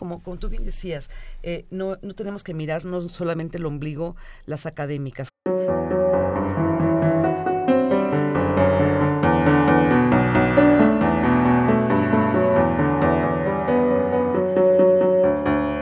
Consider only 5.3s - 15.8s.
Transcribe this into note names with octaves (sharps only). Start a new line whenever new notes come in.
F#3
E2
F#3
F#1
G2
E3
E3
E3
F#4
F#4
C4
G3
D3
F#1
F#2
D3
D3
E2
D3
E2
B2
B1
B1
D4
A3
E2
B2
B2
A3
G2
A3
F#3
E2
D3
E2
E2
G3
B3
F#2
B3
F#3
F#3
F#3
F#3
D2
D2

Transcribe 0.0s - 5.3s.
Como, como tú bien decías, eh, no, no tenemos que mirar no solamente el ombligo, las académicas.